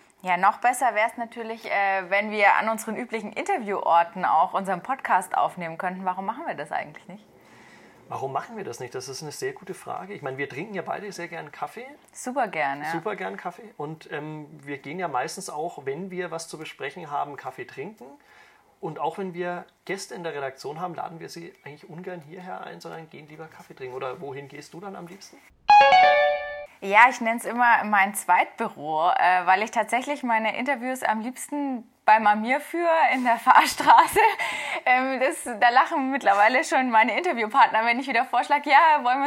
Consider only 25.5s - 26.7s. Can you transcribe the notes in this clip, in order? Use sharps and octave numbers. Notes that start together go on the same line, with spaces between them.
G#5
C#5
F#5
D5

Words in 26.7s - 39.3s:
Ja, ich nenne es immer mein Zweitbüro, äh, weil ich tatsächlich meine Interviews am liebsten beim Amir führe in der Fahrstraße. Ähm, das, da lachen mittlerweile schon meine Interviewpartner, wenn ich wieder vorschlage, ja, wollen wir